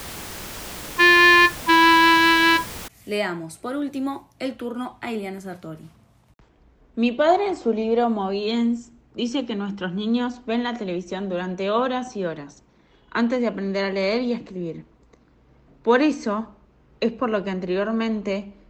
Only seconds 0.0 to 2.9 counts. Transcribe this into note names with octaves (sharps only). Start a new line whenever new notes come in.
F4
E4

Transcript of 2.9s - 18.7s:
Leamos, por último, el turno a Iliana Sartori. Mi padre en su libro Moviens dice que nuestros niños ven la televisión durante horas y horas, antes de aprender a leer y a escribir. Por eso es por lo que anteriormente